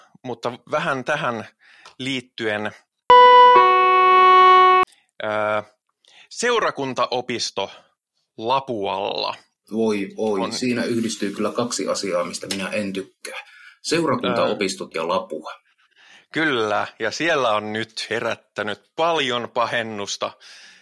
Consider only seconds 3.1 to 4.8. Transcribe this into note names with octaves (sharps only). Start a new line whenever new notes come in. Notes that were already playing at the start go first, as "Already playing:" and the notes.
Already playing: B4
F#4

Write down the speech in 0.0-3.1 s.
mutta vähän tähän liittyen